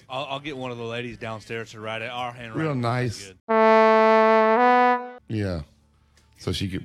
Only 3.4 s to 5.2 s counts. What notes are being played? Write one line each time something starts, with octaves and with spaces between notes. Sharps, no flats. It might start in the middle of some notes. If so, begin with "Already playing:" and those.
A3
B3